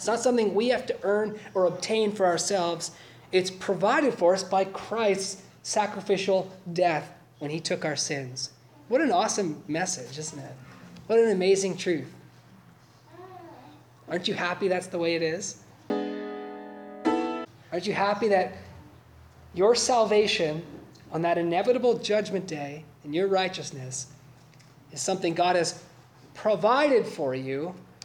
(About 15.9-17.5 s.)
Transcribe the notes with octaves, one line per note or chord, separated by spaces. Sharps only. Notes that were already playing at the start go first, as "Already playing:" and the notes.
Already playing: G#3 B3 D4 G#4
B3 E4 A4